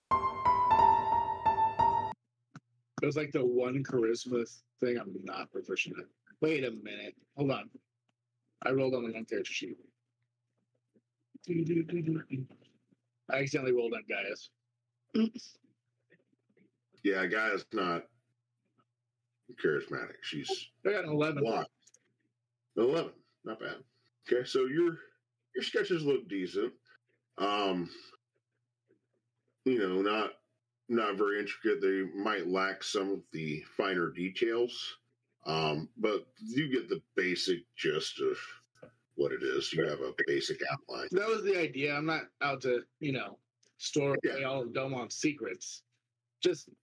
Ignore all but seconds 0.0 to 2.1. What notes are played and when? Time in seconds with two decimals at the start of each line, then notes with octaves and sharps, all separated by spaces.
0.11 C6
0.45 B5
0.71 A5
0.79 A#5
1.12 A#5
1.46 A5
1.79 A#5